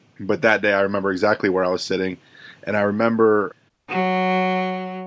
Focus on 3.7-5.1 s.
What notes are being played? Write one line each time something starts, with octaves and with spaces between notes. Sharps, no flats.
F#3